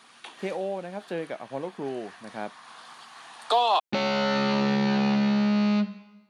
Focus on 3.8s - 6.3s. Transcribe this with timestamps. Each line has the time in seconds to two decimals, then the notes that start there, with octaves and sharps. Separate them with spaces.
3.93 G#3 C#5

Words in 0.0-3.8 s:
KO นะครับ เจอกับ Apollo Crews นะครับก็